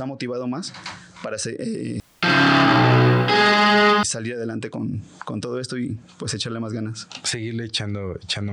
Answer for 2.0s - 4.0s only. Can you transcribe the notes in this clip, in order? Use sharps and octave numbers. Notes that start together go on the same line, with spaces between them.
C#3 F3
B1
G#3 G#4